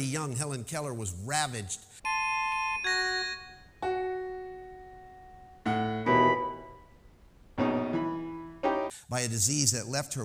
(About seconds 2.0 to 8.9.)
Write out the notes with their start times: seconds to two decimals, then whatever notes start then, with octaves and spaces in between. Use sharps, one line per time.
2.05 A5 C6 D#7
2.52 D#7
2.84 F#4 G#6 A#6
3.82 F#4
5.66 A2 F#5
6.06 D#2 B2 E3 B5
7.58 A#1 B2 C#4 D#4
7.93 E3 B5
8.63 C#4 D#4 E4 G4 G5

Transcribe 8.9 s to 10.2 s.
by a disease that left her